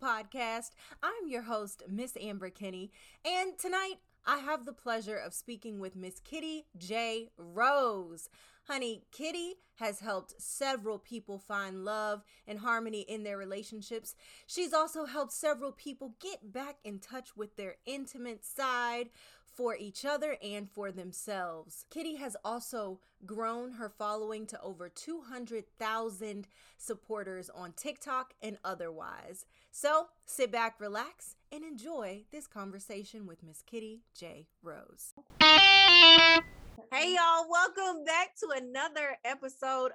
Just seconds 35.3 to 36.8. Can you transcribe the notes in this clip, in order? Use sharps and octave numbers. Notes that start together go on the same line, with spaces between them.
D#4
G4
F4
E4
E4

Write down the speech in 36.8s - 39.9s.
Hey, y'all, welcome back to another episode